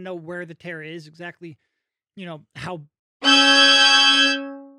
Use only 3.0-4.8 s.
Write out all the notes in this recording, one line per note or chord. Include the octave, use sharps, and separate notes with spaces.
C#4 E6 G6 G#6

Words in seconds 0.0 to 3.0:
know where the tear is exactly. You know how